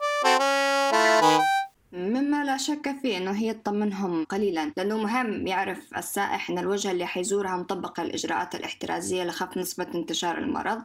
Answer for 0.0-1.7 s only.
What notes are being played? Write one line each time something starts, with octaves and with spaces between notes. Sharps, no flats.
D5
C4 F#4 A4
C#4
A3 E4 F4
D#3 B4 G#5
G5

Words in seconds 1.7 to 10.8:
مما لا شك فيه إنه هي تطمنهم قليلا لأنه مهم يعرف السائح إن الوجهه اللي حيزورها مطبقه الإجراءات الاحترازية لخفض نسبة انتشار المرض.